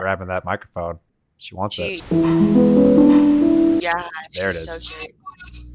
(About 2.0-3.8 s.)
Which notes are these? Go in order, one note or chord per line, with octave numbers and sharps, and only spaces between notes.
E3
G#3
B3
C#4
D4
E4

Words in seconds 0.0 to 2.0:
grabbing that microphone. She wants She, it.